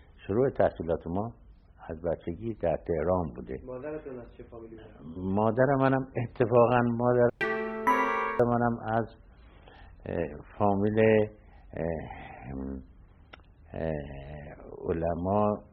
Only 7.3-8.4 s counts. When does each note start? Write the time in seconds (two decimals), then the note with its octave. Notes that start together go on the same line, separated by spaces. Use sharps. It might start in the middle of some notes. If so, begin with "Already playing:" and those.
7.41 A3 F#4 G4 A4
7.87 C4 G4 A#4 C#5 B5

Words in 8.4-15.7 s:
منم از فامیل علما